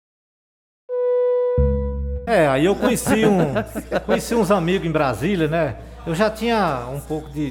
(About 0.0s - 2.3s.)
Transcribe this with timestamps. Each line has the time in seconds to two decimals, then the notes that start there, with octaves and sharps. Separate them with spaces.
0.91 B4
1.58 C#2